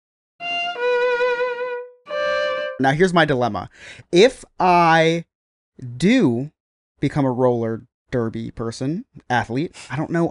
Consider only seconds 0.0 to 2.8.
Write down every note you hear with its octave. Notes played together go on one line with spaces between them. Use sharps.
F5
B4
C5 D5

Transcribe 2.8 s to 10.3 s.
Now, here's my dilemma: if I do become a roller derby person, athlete, I don't know.